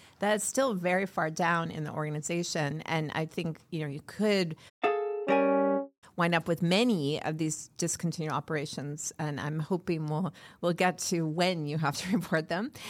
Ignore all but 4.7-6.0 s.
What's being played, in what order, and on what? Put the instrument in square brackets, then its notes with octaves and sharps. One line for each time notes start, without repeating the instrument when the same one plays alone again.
[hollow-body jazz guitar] G#4 A4 F5
[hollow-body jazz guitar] G3 A#4 G#5 [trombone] C#4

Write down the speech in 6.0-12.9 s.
wind up with many of these discontinued operations. And I'm hoping we'll we'll get to when you have to report them.